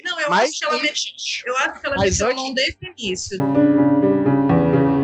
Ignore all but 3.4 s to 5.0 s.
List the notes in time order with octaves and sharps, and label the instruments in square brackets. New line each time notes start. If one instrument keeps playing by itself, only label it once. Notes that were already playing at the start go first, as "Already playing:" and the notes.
Already playing: [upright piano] C#3 G3
D4
C#3
G3
C#3
E2
C#3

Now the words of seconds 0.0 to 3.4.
Não, eu acho que ela, meteu, eu acho que ela meteu antes... a mão desde o início.